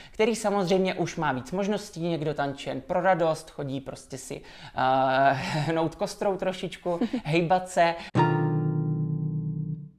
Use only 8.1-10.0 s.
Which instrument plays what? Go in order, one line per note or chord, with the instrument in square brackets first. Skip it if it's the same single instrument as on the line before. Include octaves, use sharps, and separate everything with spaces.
[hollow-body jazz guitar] B1 D3 D#3 F4 A#5